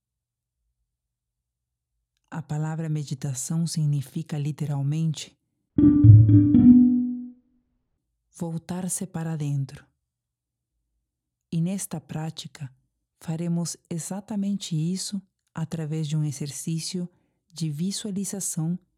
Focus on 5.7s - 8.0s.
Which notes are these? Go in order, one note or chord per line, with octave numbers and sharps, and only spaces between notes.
D4
A2
D4
B3